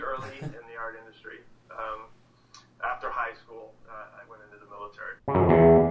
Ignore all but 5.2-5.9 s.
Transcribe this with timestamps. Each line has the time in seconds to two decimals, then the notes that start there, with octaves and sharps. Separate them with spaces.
5.28 C#3
5.35 F#2
5.42 F2
5.49 E2